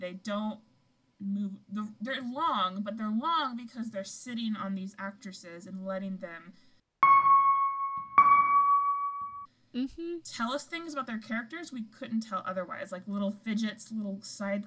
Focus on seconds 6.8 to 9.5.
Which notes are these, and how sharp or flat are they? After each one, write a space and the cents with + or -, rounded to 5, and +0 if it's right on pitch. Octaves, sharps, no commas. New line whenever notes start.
C#6 -10
C#6 +40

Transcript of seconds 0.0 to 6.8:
They don't move. They're long, but they're long because they're sitting on these actresses and letting them